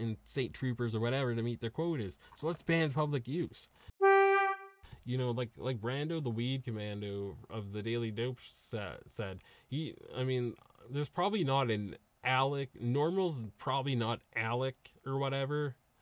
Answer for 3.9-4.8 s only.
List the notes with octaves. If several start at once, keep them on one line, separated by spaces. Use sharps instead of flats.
G4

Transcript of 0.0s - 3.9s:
and state troopers or whatever to meet their quotas. So let's ban public use.